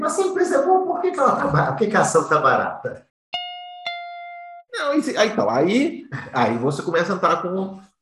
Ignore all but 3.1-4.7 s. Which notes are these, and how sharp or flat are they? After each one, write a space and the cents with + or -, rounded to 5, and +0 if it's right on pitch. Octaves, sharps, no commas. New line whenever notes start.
F5 +40
F5 +0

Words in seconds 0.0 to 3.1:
Mas se a empresa é boa, por que, que, ela tá barata? Por que, que a ação está barata?